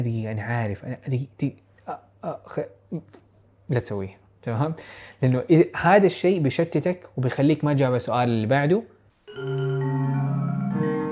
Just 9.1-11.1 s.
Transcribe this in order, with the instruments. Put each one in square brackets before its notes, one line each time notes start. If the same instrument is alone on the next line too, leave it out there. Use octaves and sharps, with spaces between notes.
[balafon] G#4
[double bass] C#3 [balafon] G4
[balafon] G4
G4
G4
C4
C4
A#3
G#3
F3
F3
G3
G3
[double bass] D#3 [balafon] A#3
[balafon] C4
D#4